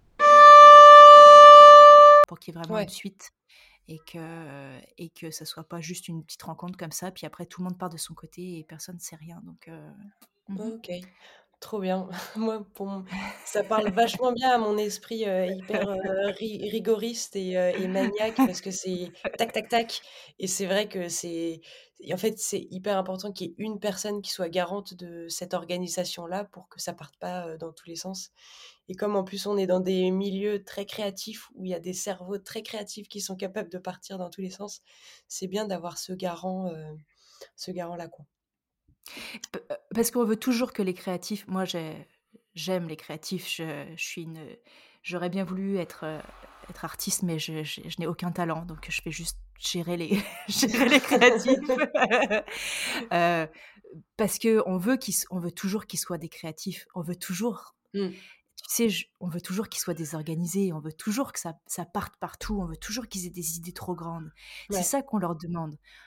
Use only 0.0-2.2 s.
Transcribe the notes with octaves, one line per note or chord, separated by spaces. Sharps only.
D5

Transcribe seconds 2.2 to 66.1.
Pour qu'il y ait vraiment une suite et que et que ça soit pas juste une petite rencontre comme ça, puis après tout le monde part de son côté et personne ne sait rien. Donc mmh OK. Trop bien. Moi, pour ça parle vachement bien à mon esprit, euh, hyper, euh, rigoriste et euh, et maniaque parce que c'est tac, tac, tac et c'est vrai que c'est en fait, c'est hyper important qu'il y ait une personne qui soit garante de cette organisation-là pour que ça parte pas, dans tous les sens et comme en plus on est dans des milieux très créatifs où il y a des cerveaux très créatifs qui sont capables de partir dans tous les sens, c'est bien d'avoir ce garant, ce garant-là, quoi. Parce qu'on veut toujours que les créatifs. Moi, j'aime les créatifs. Je, suis une. J'aurais bien voulu être, être artiste, mais je, n'ai aucun talent, donc je fais juste gérer les, gérer les créatifs. parce que on veut qu'ils, on veut toujours qu'ils soient des créatifs. On veut toujours. Mmh. Tu sais, on veut toujours qu'ils soient désorganisés. On veut toujours que ça, ça parte partout. On veut toujours qu'ils aient des idées trop grandes. C'est ça qu'on leur demande.